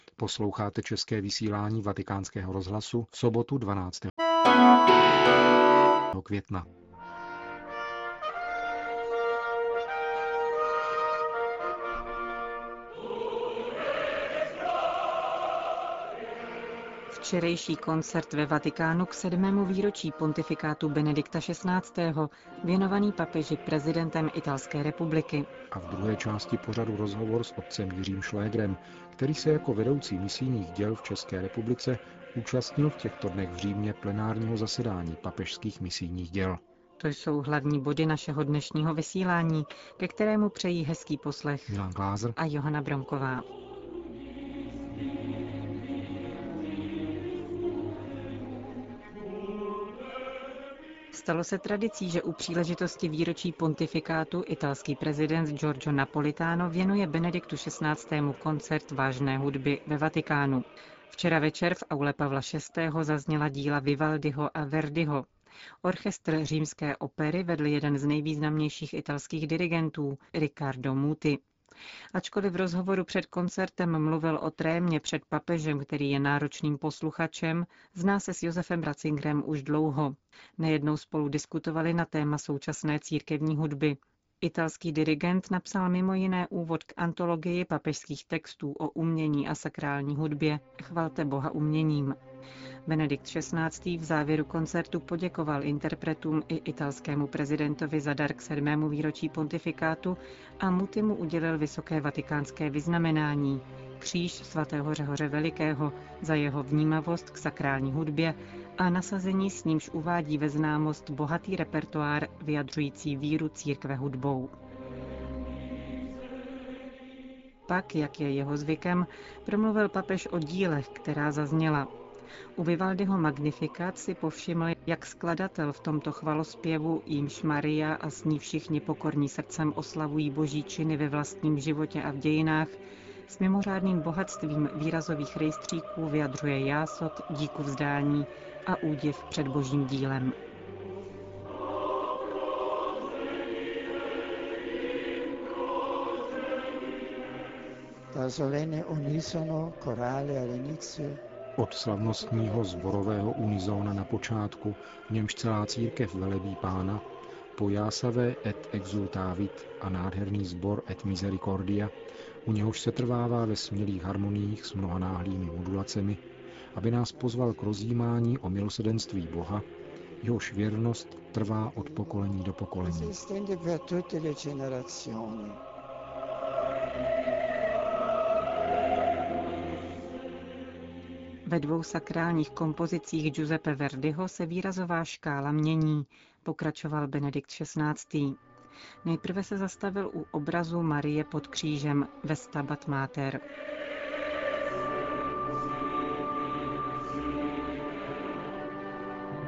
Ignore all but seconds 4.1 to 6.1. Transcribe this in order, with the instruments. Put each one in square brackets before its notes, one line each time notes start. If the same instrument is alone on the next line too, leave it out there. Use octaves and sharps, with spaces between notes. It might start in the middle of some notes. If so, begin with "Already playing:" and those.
[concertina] E4 B5
[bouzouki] A3 B3 C#4
[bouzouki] F#3 [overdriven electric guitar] F#4 A4
[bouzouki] B3 D4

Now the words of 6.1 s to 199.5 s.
května. Včerejší koncert ve Vatikánu k sedmému výročí pontifikátu Benedikta XVI. věnovaný papeži prezidentem Italské republiky. A v druhé části pořadu rozhovor s otcem Jiřím Šlégrem, který se jako vedoucí misijních děl v České republice účastnil v těchto dnech v Římě plenárního zasedání papežských misijních děl. To jsou hlavní body našeho dnešního vysílání, ke kterému přejí hezký poslech Milan Glázer a Johana Bromková. Stalo se tradicí, že u příležitosti výročí pontifikátu italský prezident Giorgio Napolitano věnuje Benediktu XVI. koncert vážné hudby ve Vatikánu. Včera večer v aule Pavla VI. zazněla díla Vivaldiho a Verdiho. Orchestr římské opery vedl jeden z nejvýznamnějších italských dirigentů, Riccardo Muti. Ačkoliv v rozhovoru před koncertem mluvil o trémě před papežem, který je náročným posluchačem, zná se s Josefem Ratzingerem už dlouho. Nejednou spolu diskutovali na téma současné církevní hudby. Italský dirigent napsal mimo jiné úvod k antologii papežských textů o umění a sakrální hudbě Chvalte Boha uměním. Benedikt XVI. v závěru koncertu poděkoval interpretům i italskému prezidentovi za dar k sedmému výročí pontifikátu a Muti mu udělil vysoké vatikánské vyznamenání, kříž svatého Řehoře Velikého za jeho vnímavost k sakrální hudbě a nasazení s nímž uvádí ve známost bohatý repertoár vyjadřující víru církve hudbou. Pak, jak je jeho zvykem, promluvil papež o dílech, která zazněla. U Vivaldiho Magnificat si povšiml, jak skladatel v tomto chvalospěvu, jímž Maria a s ní všichni pokorní srdcem oslavují boží činy ve vlastním životě a v dějinách, s mimořádným bohatstvím výrazových rejstříků vyjadřuje jásot, díku vzdání a údiv před božím dílem. Od slavnostního zborového unizóna na počátku, v němž celá církev velebí pána, po jásavé et exultavit a nádherný sbor et misericordia, u něhož se trvává ve smělých harmoniích s mnoha náhlými modulacemi, aby nás pozval k rozjímání o milosedenství Boha, jehož věrnost trvá od pokolení do pokolení. Ve dvou sakrálních kompozicích Giuseppe Verdiho se výrazová škála mění, pokračoval Benedikt XVI. Nejprve se zastavil u obrazu Marie pod křížem ve Stabat Mater.